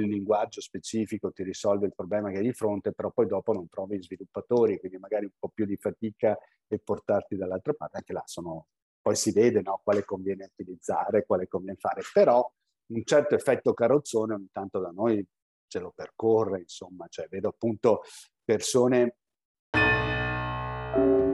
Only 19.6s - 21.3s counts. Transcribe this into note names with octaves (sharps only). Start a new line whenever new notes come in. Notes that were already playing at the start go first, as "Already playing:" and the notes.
B1 A6 D#7
C#4 G4 E5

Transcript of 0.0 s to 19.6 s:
linguaggio specifico ti risolve il problema che hai di fronte, però poi dopo non trovi gli sviluppatori, quindi magari un po' più di fatica e portarti dall'altra parte, anche là sono, poi si vede no, quale conviene utilizzare, quale conviene fare, però un certo effetto carrozzone ogni tanto da noi ce lo percorre, insomma, cioè vedo appunto persone,